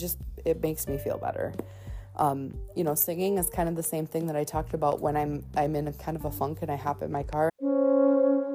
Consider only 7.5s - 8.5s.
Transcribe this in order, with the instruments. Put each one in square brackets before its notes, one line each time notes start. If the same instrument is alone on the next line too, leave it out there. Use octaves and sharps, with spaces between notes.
[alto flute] C#4 [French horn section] C5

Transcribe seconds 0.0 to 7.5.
just it makes me feel better. Um, you know, singing is kind of the same thing that I talked about when I'm I'm in a kind of a funk and I hop in my car